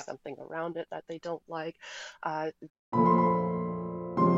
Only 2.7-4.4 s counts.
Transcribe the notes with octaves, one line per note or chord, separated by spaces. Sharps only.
A#2 F3 A3 B5
C6
B5
C3 F3 G#3 C#4 C6